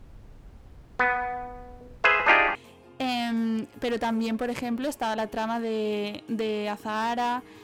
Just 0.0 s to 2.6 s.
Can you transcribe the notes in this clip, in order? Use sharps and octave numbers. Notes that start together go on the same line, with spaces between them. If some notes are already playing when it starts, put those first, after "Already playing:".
B3
G#4 B4 C5 E5
D4 D#4 F4 G4 G#4